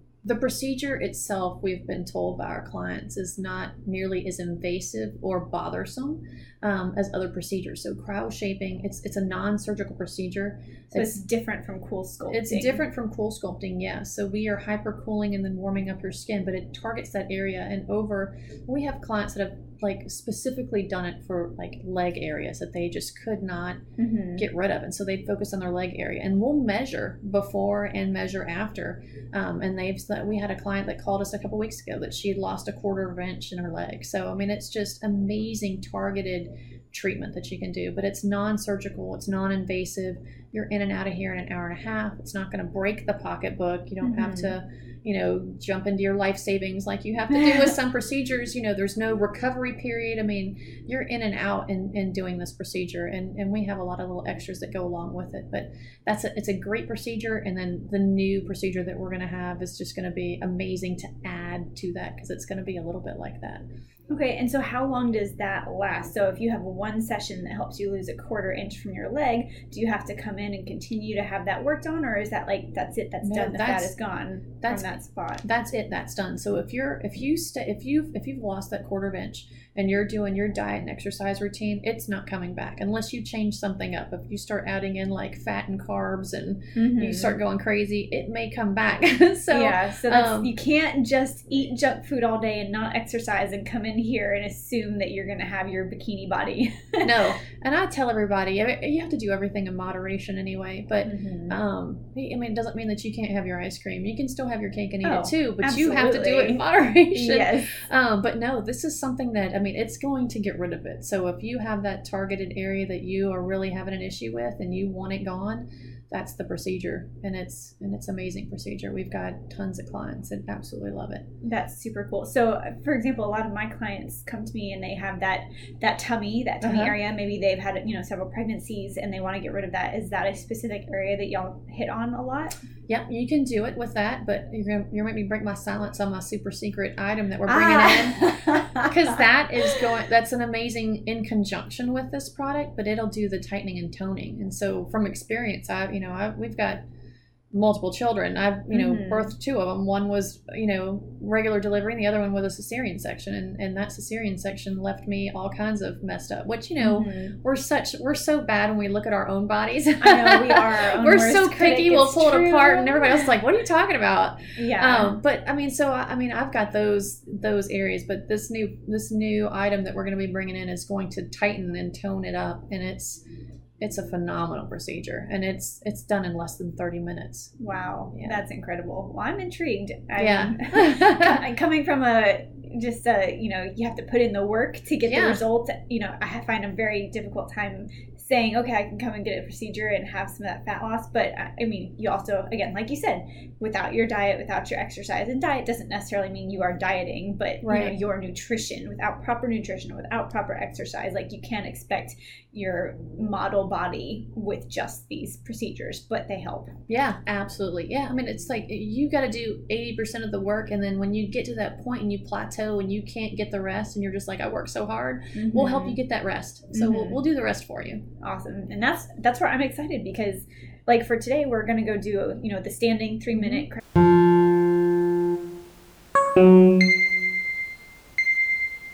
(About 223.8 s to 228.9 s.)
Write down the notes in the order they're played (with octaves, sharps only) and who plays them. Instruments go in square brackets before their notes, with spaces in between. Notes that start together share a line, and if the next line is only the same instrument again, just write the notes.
[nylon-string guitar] F3
[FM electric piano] C#5
F#3
C7
C7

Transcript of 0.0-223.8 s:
the procedure itself, we've been told by our clients, is not nearly as invasive or bothersome um, as other procedures. So cryo shaping, it's it's a non-surgical procedure. So it's, different from CoolSculpting. It's different from CoolSculpting, yeah. So we are hypercooling and then warming up your skin, but it targets that area. And over, we have clients that have like specifically done it for like leg areas that they just could not Mhm. get rid of, and so they'd focus on their leg area. And we'll measure before and measure after. Um, and they've we had a client that called us a couple weeks ago that she had lost a quarter of an inch in her leg. So I mean, it's just amazing targeted treatment that you can do, but it's non-surgical, it's non-invasive. You're in and out of here in an hour and a half. It's not going to break the pocketbook. You don't have Mhm. to, you know, jump into your life savings like you have to do with some procedures. You know, there's no recovery period. I mean, you're in and out in, in doing this procedure, and, and we have a lot of little extras that go along with it. But that's a, it's a great procedure, and then the new procedure that we're going to have is just going to be amazing to add to that because it's going to be a little bit like that. Okay, and so how long does that last? So if you have one session that helps you lose a quarter inch from your leg, do you have to come in and continue to have that worked on, or is that like that's it, that's No, done, the fat that's- is gone that's- from that spot? that's it that's done so if you're if you stay if you've if you've lost that quarter of inch and you're doing your diet and exercise routine it's not coming back unless you change something up if you start adding in like fat and carbs and you Mhm. start going crazy it may come back so yeah, so that's, um, you can't just eat junk food all day and not exercise and come in here and assume that you're going to have your bikini body. no and i tell everybody I mean, you have to do everything in moderation anyway but Mhm. um i mean it doesn't mean that you can't have your ice cream you can still have your cake and eat Oh, it too but you have to do it in moderation yes. Um, but no, this is something that mean, it's going to get rid of it. So if you have that targeted area that you are really having an issue with and you want it gone, that's the procedure, and it's and it's amazing procedure. We've got tons of clients that absolutely love it. That's super cool. So, uh, for example, a lot of my clients come to me and they have that that tummy, that tummy Uh-huh. area. Maybe they've had you know several pregnancies and they want to get rid of that. Is that a specific area that y'all hit on a lot? Yep, you can do it with that, but you're gonna you're making me break my silence on my super secret item that we're bringing in. Ah. because that is going that's an amazing in conjunction with this product but it'll do the tightening and toning. And so from experience i you know I, we've got multiple children. I've you know Mhm. birthed two of them. One was you know regular delivery, and the other one was a cesarean section, and and that cesarean section left me all kinds of messed up. Which you know Mhm. we're such we're so bad when we look at our own bodies. I know, we are we're so picky. We'll pull it apart, and everybody else is like, "What are you talking about?" yeah. Um, but I mean, so I, I mean, I've got those those areas, but this new this new item that we're going to be bringing in is going to tighten and tone it up, and it's it's a phenomenal procedure, and it's it's done in less than thirty minutes. wow, yeah. that's incredible. Well, I'm intrigued. I Yeah. mean, coming from a just a you know you have to put in the work to get the Yeah. results. You know, I find a very difficult time saying, okay, I can come and get a procedure and have some of that fat loss. But I I mean, you also, again, like you said, without your diet, without your exercise, and diet doesn't necessarily mean you are dieting, but you know, your nutrition, without proper nutrition, without proper exercise, like you can't expect your model body with just these procedures, but they help. Yeah, absolutely. Yeah, I mean, it's like you got to do 80% of the work. And then when you get to that point and you plateau and you can't get the rest, and you're just like, I work so hard, we'll help you get that rest. So we'll, Mhm. we'll do the rest for you. Awesome and that's that's where i'm excited because like for today we're going to go do you know the standing three minute mm-hmm.